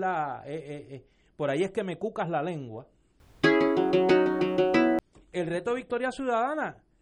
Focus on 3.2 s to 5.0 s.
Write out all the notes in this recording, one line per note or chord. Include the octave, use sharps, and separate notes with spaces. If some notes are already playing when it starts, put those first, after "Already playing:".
C#4 E4 G#4
C#4
F#3
F#3
C#4 D#4 F#4
C#4
F#3
F#3
B3 E4